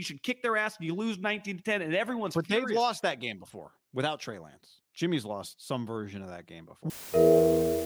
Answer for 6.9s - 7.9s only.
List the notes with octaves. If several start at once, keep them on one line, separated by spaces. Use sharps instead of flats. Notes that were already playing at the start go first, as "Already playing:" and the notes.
E2 A#4 E5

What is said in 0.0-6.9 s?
You should kick their ass, and you lose nineteen to ten, and everyone's. But furious. they've lost that game before without Trey Lance. Jimmy's lost some version of that game before.